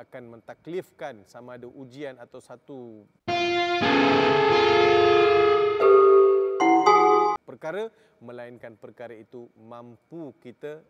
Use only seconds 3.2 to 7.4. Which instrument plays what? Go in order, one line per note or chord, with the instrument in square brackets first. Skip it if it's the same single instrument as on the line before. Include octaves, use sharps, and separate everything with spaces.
[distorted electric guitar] F4
[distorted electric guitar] C#3 B3 [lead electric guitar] G#4 A4
[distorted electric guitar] F4
[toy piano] G4 A4 B4 E5
E4 F#5 C6
F#4 G#4 G#5 C6 D#6